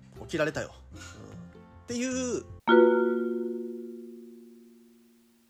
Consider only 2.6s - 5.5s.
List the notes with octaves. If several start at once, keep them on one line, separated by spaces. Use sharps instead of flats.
A#3 F4 F#4 B4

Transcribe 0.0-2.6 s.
起きられたよ、うん、っていう